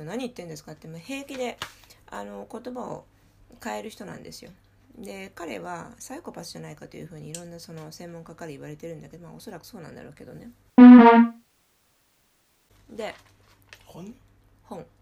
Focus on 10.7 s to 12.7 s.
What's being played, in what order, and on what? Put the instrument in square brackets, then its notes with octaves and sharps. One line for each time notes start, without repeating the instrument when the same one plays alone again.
[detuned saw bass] B3
A#3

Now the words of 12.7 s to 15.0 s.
で本？本。